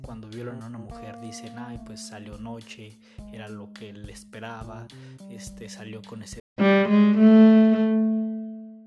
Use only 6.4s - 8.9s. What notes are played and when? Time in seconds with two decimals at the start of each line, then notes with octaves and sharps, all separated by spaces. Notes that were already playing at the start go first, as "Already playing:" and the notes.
6.59 G3
6.89 G#3
7.18 A3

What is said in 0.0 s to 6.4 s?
cuando violan a una mujer? Dicen, ay, pues salió noche, era lo que él esperaba, este, salió con ese